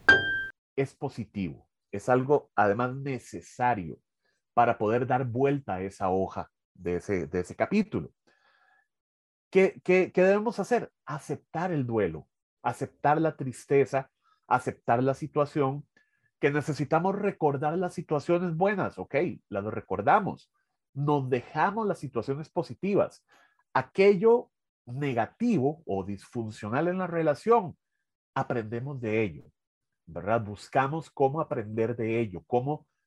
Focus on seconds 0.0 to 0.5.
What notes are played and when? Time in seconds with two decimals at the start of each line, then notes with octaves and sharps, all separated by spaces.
0.09 G6